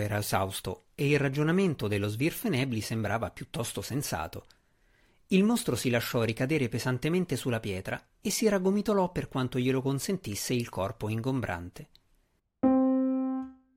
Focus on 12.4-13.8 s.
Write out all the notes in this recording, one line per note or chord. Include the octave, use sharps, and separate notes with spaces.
C4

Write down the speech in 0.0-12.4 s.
era esausto e il ragionamento dello Svirfenebli sembrava piuttosto sensato. Il mostro si lasciò ricadere pesantemente sulla pietra e si raggomitolò per quanto glielo consentisse il corpo ingombrante.